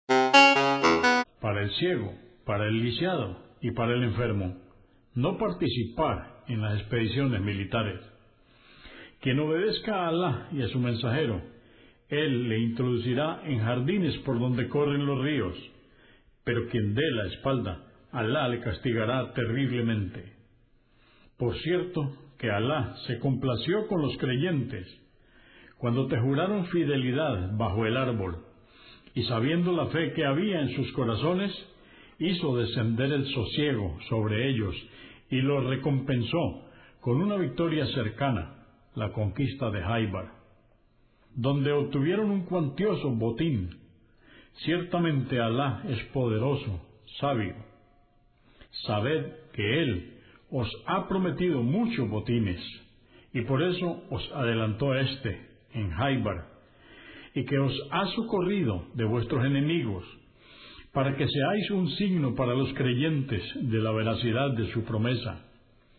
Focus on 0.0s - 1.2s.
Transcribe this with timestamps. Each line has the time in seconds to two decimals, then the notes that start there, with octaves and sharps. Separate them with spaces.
0.10 C3
0.34 C#4
0.56 C#3
0.83 E2
1.04 B3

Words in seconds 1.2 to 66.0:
para el ciego, para el lisiado y para el enfermo no participar en las expediciones militares. Quien obedezca a Alá y a su mensajero, Él le introducirá en jardines por donde corren los ríos, pero quien dé la espalda, Alá le castigará terriblemente. Por cierto, que Alá se complació con los creyentes cuando te juraron fidelidad bajo el árbol, y sabiendo la fe que había en sus corazones, hizo descender el sosiego sobre ellos y los recompensó con una victoria cercana, la conquista de Haibar, donde obtuvieron un cuantioso botín. Ciertamente Alá es poderoso, sabio. Sabed que Él os ha prometido muchos botines, y por eso os adelantó este en Haibar, y que os ha socorrido de vuestros enemigos, para que seáis un signo para los creyentes de la veracidad de su promesa,